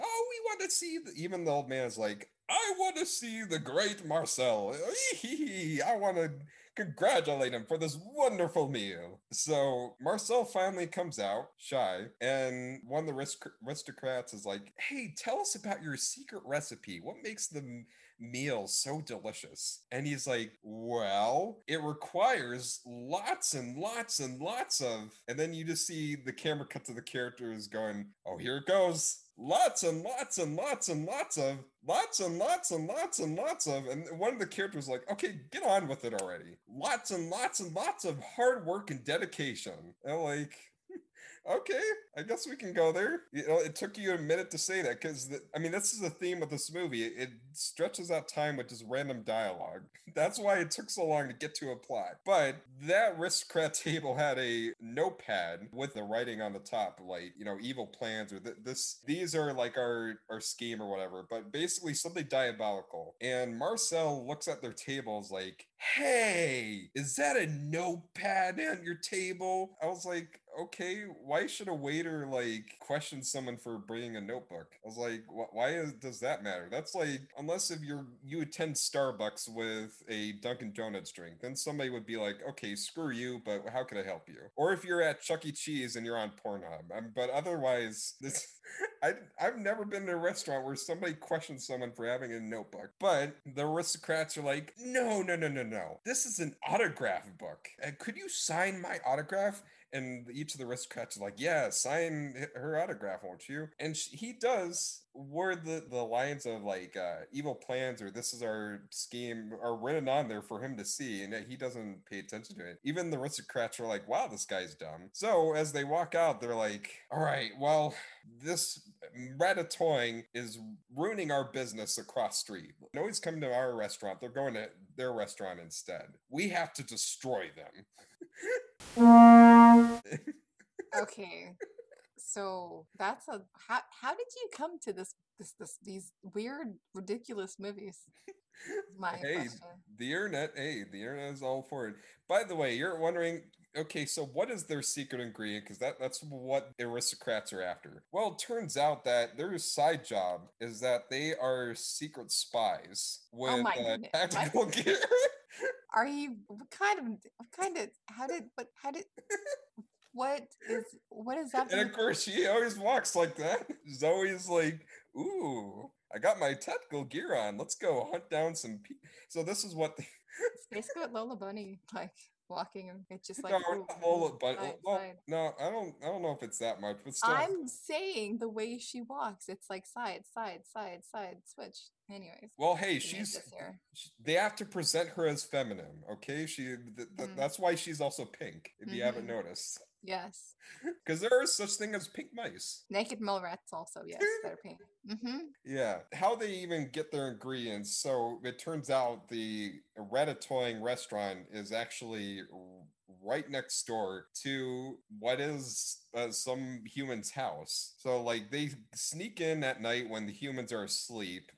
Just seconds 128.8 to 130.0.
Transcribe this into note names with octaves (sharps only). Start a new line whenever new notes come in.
A#3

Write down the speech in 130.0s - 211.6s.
Okay. So that's a how how did you come to this this this these weird ridiculous movies? My hey, question. the internet, hey, the internet is all for it. By the way, you're wondering, okay, so what is their secret ingredient? Because that, that's what aristocrats are after. Well, it turns out that their side job is that they are secret spies with Oh uh, tactical gear. Are you what kind of what kind of how did what how did what is what is that? and of course, she always walks like that. Zoe's like, ooh, I got my tactical gear on. Let's go hunt down some. Pe-. So this is what. The- It's basically Lola Bunny like walking and it's just like no, ooh, Lola, ooh, but side, well, no, I don't. I don't know if it's that much, but still. I'm saying the way she walks, it's like side, side, side, side, switch. Anyways. Well, hey, she's they have to present her as feminine, okay? She th- th- Mhm. that's why she's also pink, if you haven't Mhm. noticed. Yes. Because there is such thing as pink mice. Naked mole rats also, yes, that are pink. Mm-hmm. Yeah, how they even get their ingredients. So it turns out the Ratatoing restaurant is actually right next door to what is uh, some human's house. So like they sneak in at night when the humans are asleep